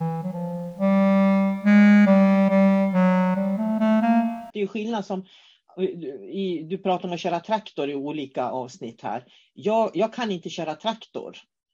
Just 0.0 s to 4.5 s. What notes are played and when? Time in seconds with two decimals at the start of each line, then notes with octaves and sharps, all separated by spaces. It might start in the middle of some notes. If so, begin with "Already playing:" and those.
Already playing: E3
0.23 F#3
0.33 F3
0.77 G3
1.64 G#3
2.07 G3
2.50 G3
2.93 F#3
3.36 G3
3.58 A3
3.80 A3
4.02 A#3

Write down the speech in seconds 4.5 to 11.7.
Det är ju skillnad som i, du pratar om att köra traktor i olika avsnitt här. Jag, jag kan inte köra traktor,